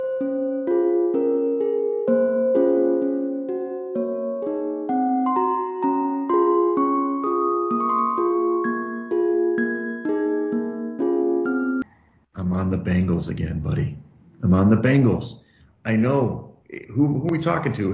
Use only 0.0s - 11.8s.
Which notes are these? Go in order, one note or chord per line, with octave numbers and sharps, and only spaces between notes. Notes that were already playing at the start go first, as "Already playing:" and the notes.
Already playing: C5
C#4
F4 G#4
C#4 A#4
G#4
A#3 C5
C#4 F4 G#4
C#4
F#4
A#3 C#5
D#4 G#4
C4 F#5
C6
F#4 A#5
C#4 A#5
F4 G#4 C6
C#4 C#6
F4 G#4 D#6
A#3 D#6
C#6
C6
C#6
F4 G#4
A#3 G#6
F4 G#4
A#3 G#6
D#4 G#4
A#3
C#4 F4 G#4
C4 F6